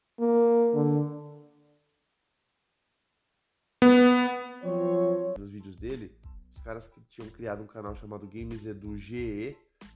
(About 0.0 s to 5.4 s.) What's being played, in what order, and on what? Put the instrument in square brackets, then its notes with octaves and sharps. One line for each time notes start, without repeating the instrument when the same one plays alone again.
[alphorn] A#3
D3
[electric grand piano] B3
[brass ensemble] F3 F#3 C4 C#5